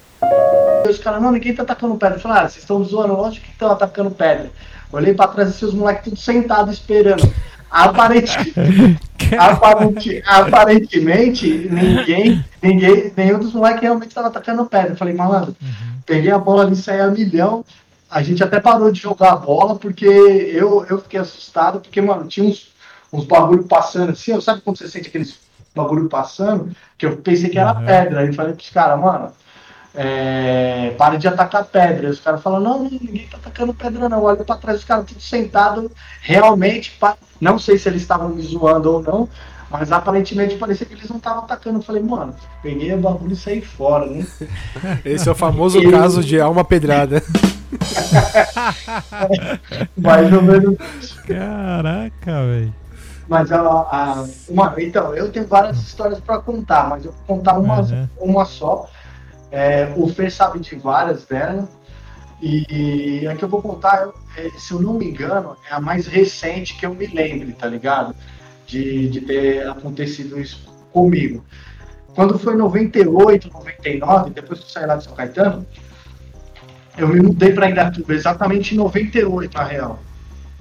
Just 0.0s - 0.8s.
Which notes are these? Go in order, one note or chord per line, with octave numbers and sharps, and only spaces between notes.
F5
C#5
D#5
C#5
D#5